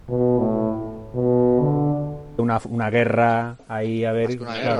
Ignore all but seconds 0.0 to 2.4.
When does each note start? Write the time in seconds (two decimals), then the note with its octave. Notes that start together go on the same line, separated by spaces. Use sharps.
0.09 B2
0.38 A2
1.15 B2
1.60 D3